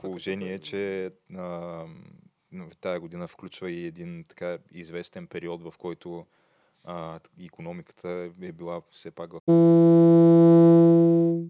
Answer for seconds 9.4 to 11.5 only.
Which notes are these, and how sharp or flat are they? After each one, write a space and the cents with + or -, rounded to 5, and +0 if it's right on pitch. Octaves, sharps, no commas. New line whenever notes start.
E3 +30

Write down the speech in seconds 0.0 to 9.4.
при е положение, като- че а, тая година включва и един така известен период, в който а, економиката е била все пак